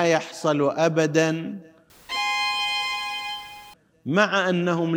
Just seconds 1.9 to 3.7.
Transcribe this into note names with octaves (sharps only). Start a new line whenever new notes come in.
G#5 C6